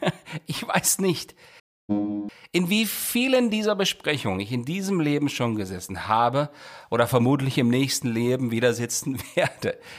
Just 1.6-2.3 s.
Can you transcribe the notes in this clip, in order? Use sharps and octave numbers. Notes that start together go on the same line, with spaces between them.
G#2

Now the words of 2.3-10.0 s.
in wie vielen dieser Besprechungen ich in diesem Leben schon gesessen habe oder vermutlich im nächsten Leben wieder sitzen werde.